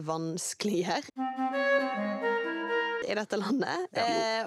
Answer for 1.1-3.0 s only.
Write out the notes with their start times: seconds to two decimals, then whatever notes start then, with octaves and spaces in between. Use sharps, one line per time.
1.16 C4
1.35 C4
1.52 C#5
1.79 C4
1.95 G#3
2.21 A#4
2.43 E4
2.67 A#4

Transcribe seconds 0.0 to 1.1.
vanskeliger